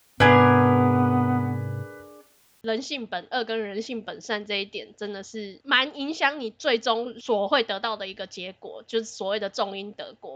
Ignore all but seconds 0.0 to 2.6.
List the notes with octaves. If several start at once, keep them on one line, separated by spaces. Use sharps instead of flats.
G#2 C3 B3 D4 G#4 A#4 B4